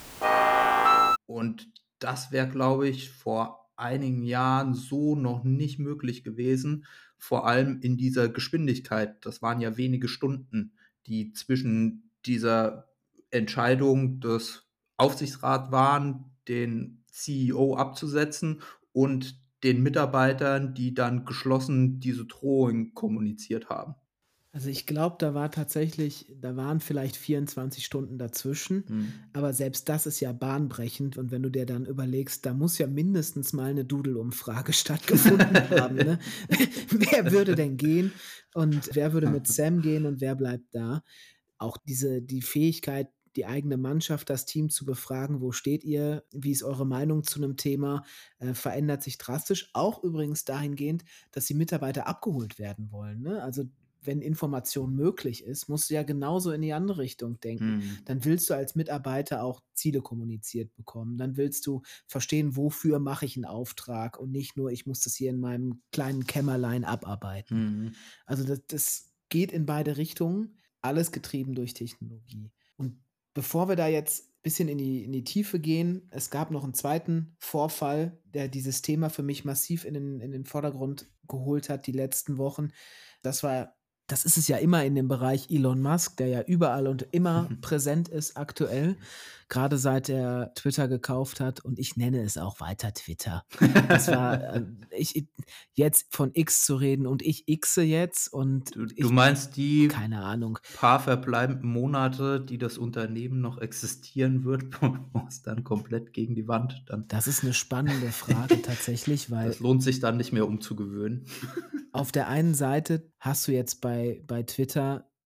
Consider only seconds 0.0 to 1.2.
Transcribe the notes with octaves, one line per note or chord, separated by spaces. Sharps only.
A1 B2 G4 D#5
E6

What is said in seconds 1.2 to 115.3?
Und das wäre, glaube ich, vor einigen Jahren so noch nicht möglich gewesen, vor allem in dieser Geschwindigkeit. Das waren ja wenige Stunden, die zwischen dieser Entscheidung des Aufsichtsrats waren, den CEO abzusetzen und den Mitarbeitern, die dann geschlossen diese Drohung kommuniziert haben. Also ich glaube, da war tatsächlich, da waren vielleicht 24 Stunden dazwischen, Hm. aber selbst das ist ja bahnbrechend und wenn du dir dann überlegst, da muss ja mindestens mal eine Doodle-Umfrage stattgefunden haben. Ne? wer würde denn gehen und wer würde mit Sam gehen und wer bleibt da? Auch diese, die Fähigkeit, die eigene Mannschaft, das Team zu befragen, wo steht ihr, wie ist eure Meinung zu einem Thema, äh, verändert sich drastisch. Auch übrigens dahingehend, dass die Mitarbeiter abgeholt werden wollen. Ne? Also wenn Information möglich ist, musst du ja genauso in die andere Richtung denken. Mhm. Dann willst du als Mitarbeiter auch Ziele kommuniziert bekommen. Dann willst du verstehen, wofür mache ich einen Auftrag und nicht nur, ich muss das hier in meinem kleinen Kämmerlein abarbeiten. Mhm. Also das, das geht in beide Richtungen, alles getrieben durch Technologie. Und bevor wir da jetzt ein bisschen in die, in die Tiefe gehen, es gab noch einen zweiten Vorfall, der dieses Thema für mich massiv in den, in den Vordergrund geholt hat, die letzten Wochen. Das war das ist es ja immer in dem Bereich Elon Musk, der ja überall und immer präsent ist aktuell, gerade seit er Twitter gekauft hat und ich nenne es auch weiter Twitter. Das war äh, ich jetzt von X zu reden und ich xe jetzt und du, du meinst die keine Ahnung paar verbleibenden Monate, die das Unternehmen noch existieren wird, wo es dann komplett gegen die Wand dann. Das ist eine spannende Frage tatsächlich, weil das lohnt sich dann nicht mehr umzugewöhnen. Auf der einen Seite hast du jetzt bei, bei Twitter